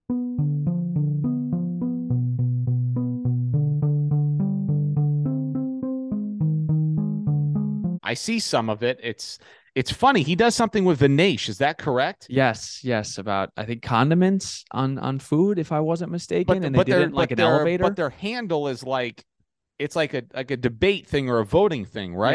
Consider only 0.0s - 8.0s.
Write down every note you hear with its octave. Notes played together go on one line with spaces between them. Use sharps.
B3
D3
F3
D3
B3
F3
B3
B2
B2
B2
B3
B2
D3
D3
D3
G3
D3
D3
C4
C4
C4
G#3
D#3
D#3
G#3
D3
G#3
F3